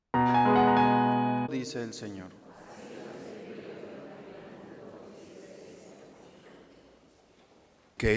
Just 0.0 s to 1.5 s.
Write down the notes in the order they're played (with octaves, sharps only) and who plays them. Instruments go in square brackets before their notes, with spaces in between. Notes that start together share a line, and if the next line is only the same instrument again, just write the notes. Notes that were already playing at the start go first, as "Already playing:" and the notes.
[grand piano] B2 A#5
G#5
G#3 B3
F#5
A#5
B2 G#5